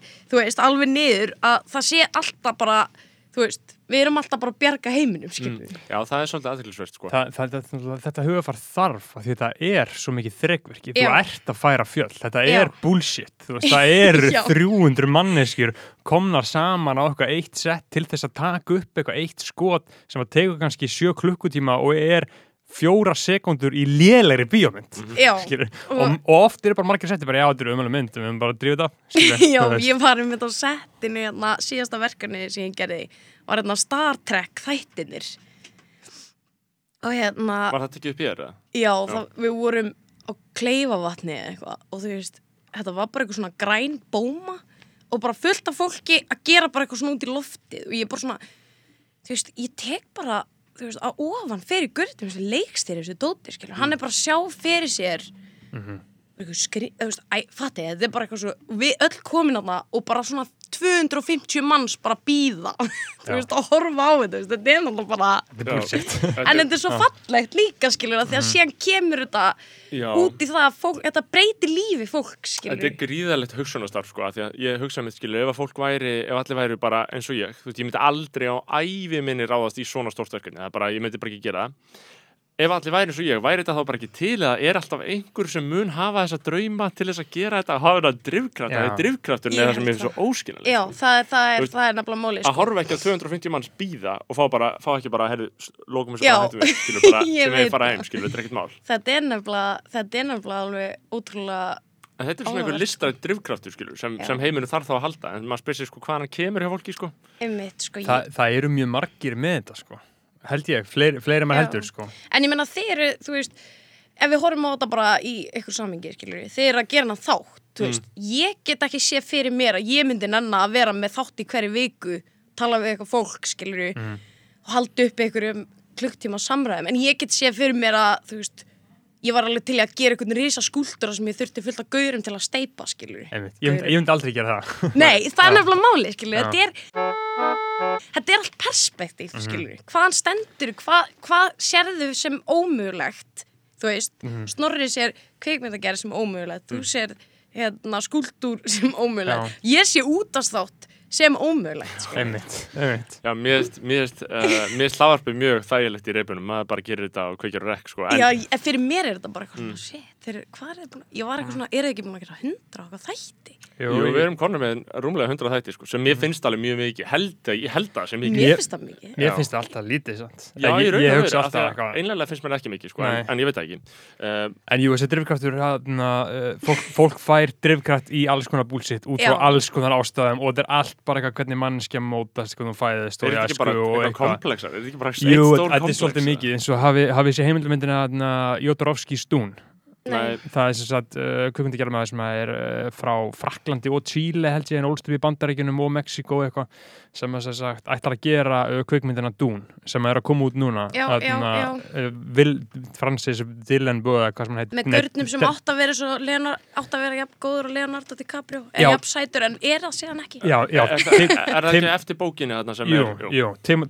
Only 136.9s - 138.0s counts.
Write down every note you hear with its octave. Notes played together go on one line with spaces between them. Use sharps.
F#3 A4
B3 D#4
F#3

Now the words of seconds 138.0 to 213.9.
þetta er allt perspektív, skilur hvaðan stendur, hvað, hvað sérðu sem ómögulegt þú veist, Snorri sér kvikmyndagerð sem ómögulegt, þú sér hérna, skúltúr sem ómögulegt. Ég sé útastátt sem ómögulegt sko. einmitt, einmitt. Já, mér finnst- uh, finnst hlaðvarpið mjög þægilegt í reypunum, maður bara gerir þetta og kveikjar rekk, sko, en Já, en fyrir mér er þetta bara eitthvað svona, shit, þeir, hvað er það að, ég var eitthvað svona, er það ekki búin að gera hundra og eitthvað þætti? Jú, Jú, við ég- erum konur með rúmlega 100 þætti sko, sem mér finnst alveg mjög mikið. Held, að- ég held það sem mikið. Mér Ég- finnst það mikið. Mér Já. finnst það alltaf lítið sant? Já, ég, ég, ég hugsa alltaf eitthvað einlega finnst mér ekki mikið sko, en, en ég veit það ekki. Uh, En jú, þessi drifkraftur hana, uh, fólk, fólk fær drifkraft í alls konar búlsitt út frá alls konar ástæðum og þetta er allt bara eitthvað hvernig mannskja mótast hvernig hún fæðist og eitthvað eitthvað. komplexar? Er þetta ekki bara eitt Jú, þetta er svolítið mikið eins og hafi, hafi sér heimildamindina Jódorovski Stún Nei, það er sem sagt uh, kvikmyndagerðamaður sem er uh, frá Fraklandi og Chile held ég en ólst upp í Bandaríkjunum og Mexiko eitthvað sem að sem sagt ætlar að gera uh, kvikmyndina Dún sem er að koma út núna. Já, já, já. Uh, Vil, Francis Dillenboe hvað sem hann heit Með Nei, görnum sem átt að vera svo Leonard, átt að vera jafn góður og Leonardo DiCaprio eða jafn sætur en er það síðan ekki? Já, já, er, Tim- það, er ekki eftir bókinni þarna sem Jú, er jú, Tim,